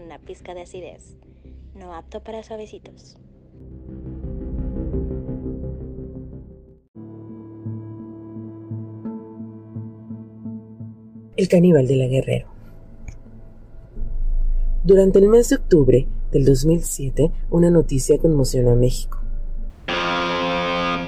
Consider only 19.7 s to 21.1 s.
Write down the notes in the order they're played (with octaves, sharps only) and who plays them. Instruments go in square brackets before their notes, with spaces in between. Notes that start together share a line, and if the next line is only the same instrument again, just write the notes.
[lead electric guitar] F2 F3